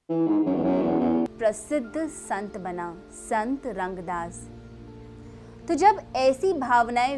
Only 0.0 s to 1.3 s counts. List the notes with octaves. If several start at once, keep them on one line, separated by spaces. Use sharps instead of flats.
E3
G#2
F#2
E2
F#2
E2
E2